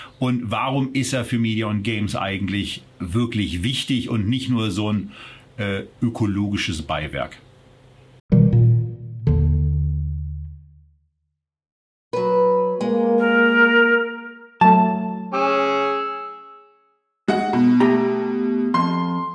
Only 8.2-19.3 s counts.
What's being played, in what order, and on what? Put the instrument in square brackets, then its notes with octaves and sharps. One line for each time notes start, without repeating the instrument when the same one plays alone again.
[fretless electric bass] B2 D#3 E3 G3
A#2
D#2 D3
[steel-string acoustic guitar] F#3 B4
[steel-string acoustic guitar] G#3 [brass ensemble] A#3
[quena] A#4
[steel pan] F#3 A3 [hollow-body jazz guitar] A5
[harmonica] C#4 G#4 [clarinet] E6
[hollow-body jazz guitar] G#3 [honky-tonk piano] F#4 F#5
[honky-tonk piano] B2
[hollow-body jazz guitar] A3 G4 A#5
[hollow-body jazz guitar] F2 [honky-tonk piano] C6